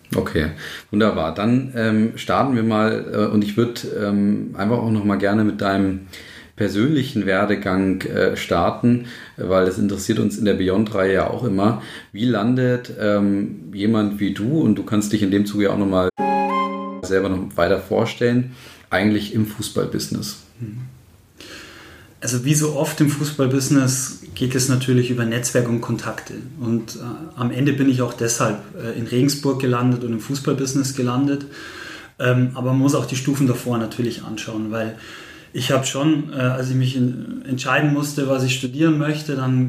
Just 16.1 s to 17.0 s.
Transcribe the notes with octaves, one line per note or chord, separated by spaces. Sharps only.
G3 C#4 G#4 G#5
C6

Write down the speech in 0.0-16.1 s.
Okay, wunderbar. Dann ähm, starten wir mal äh, und ich würde ähm, einfach auch noch mal gerne mit deinem persönlichen Werdegang äh, starten, weil es interessiert uns in der Beyond-Reihe ja auch immer. Wie landet ähm, jemand wie du, und du kannst dich in dem Zuge auch nochmal